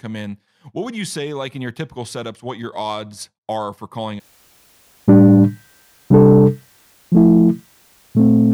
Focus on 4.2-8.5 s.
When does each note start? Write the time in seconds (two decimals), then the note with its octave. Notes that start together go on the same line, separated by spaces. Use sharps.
5.08 A2 G3 D4
6.10 C3 G3 D4 A4
7.12 F3 A3 E4
8.15 A#2 A3 C4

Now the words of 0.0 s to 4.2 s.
come in. What would you say, like in your typical setups, what your odds are for calling